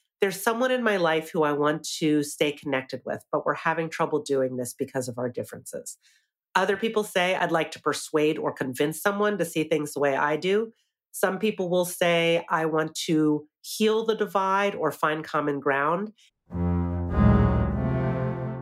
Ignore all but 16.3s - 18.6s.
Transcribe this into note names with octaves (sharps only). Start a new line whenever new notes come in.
F2
A1 D2 A#2 D#3 F#3 G#3
C3 F3 A3